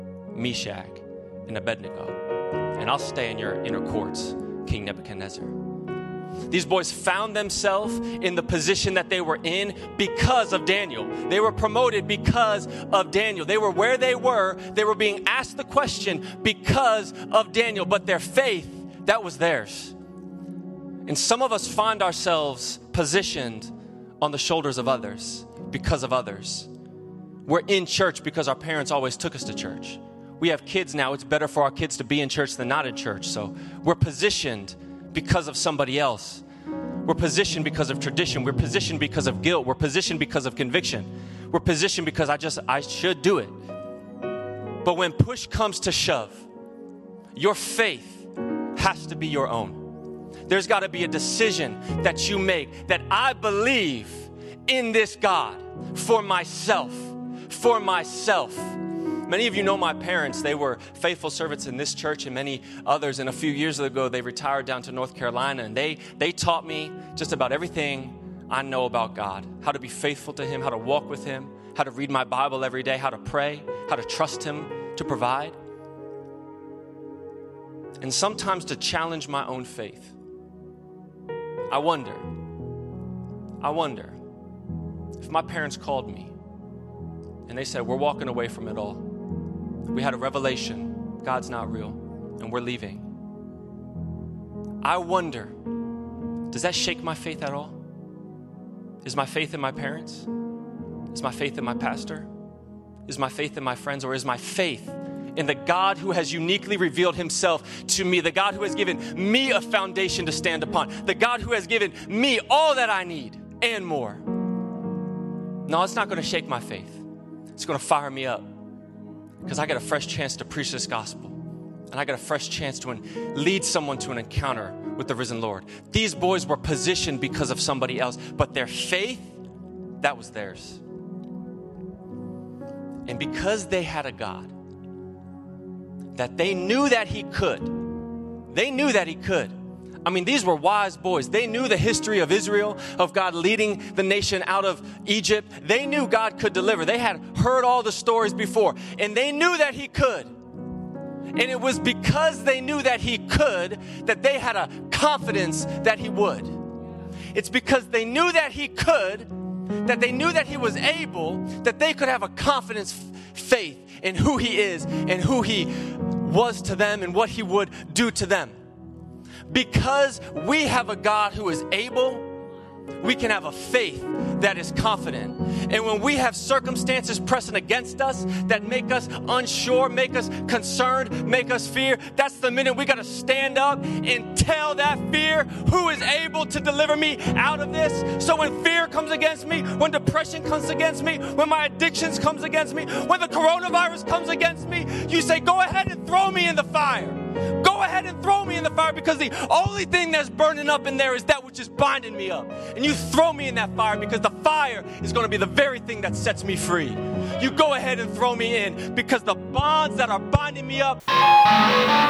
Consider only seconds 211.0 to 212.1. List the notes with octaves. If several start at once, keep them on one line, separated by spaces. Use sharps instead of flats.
F4 C#5
G#5
G#3 A3
B4 C#5
A3 D4